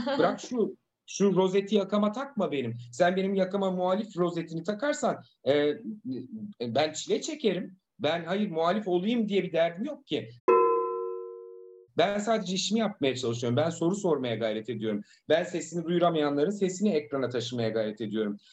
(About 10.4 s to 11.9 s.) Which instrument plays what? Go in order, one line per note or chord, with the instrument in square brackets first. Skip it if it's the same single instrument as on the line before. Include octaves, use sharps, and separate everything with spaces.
[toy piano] F#4 A#4